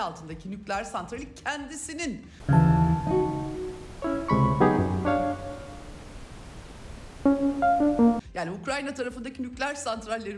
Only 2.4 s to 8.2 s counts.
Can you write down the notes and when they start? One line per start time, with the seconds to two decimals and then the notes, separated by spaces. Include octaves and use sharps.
2.49 D#2 C#3 E3 A5
3.07 D#4 F#4
4.02 C#4 E4 C#5
4.28 C#2 C3 G#3 B5 C#6
4.60 F#3 B3 D#4 G4 G#4
4.78 F#2
5.05 D4 C#5 F5
7.26 C#4
7.62 F5
7.80 D4
7.99 A#3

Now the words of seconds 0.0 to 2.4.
altındaki nükleer santrali kendisinin